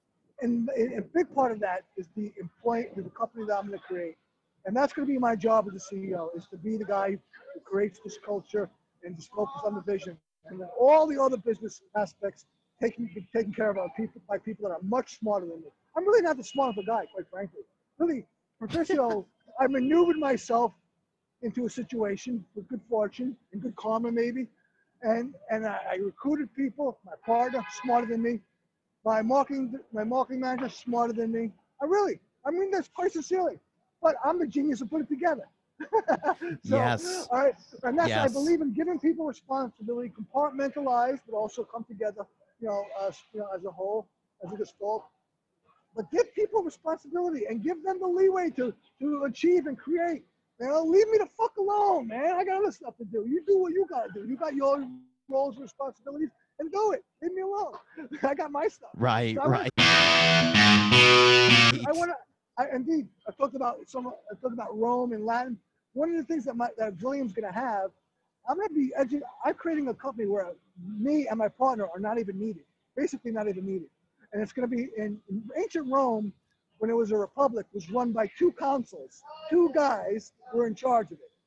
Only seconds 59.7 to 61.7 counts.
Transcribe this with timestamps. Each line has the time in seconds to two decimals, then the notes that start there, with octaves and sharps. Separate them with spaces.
59.78 E2
60.54 G#2
60.92 B2
61.49 A#2